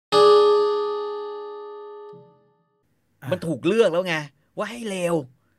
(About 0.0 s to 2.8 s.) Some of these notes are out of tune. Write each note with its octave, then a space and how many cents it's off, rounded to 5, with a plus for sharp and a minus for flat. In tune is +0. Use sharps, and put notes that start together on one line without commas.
D4 +0 G#4 +0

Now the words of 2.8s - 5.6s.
อะมันถูกเลือกแล้วไงว่าให้เลว